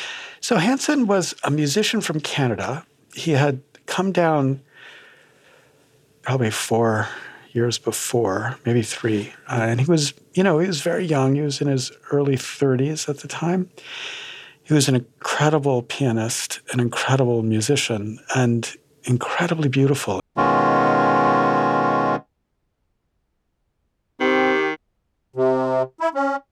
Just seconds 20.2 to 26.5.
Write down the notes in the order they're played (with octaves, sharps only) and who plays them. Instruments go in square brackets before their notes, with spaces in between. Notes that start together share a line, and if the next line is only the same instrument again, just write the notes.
[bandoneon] B2 D#3 G#3 C#4 F4 F#4
[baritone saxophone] D#3 [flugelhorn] C4 [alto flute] G4
[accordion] C3
E4
C#4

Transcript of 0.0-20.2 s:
So Hanson was a musician from Canada. He had come down probably four years before, maybe three. Uh, and he was, you know, he was very young. He was in his early 30s at the time. He was an incredible pianist, an incredible musician. And incredibly beautiful.